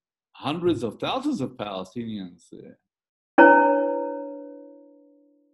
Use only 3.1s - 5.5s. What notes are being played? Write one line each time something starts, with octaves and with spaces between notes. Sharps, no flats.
D4 E4 B4 C#5 A#5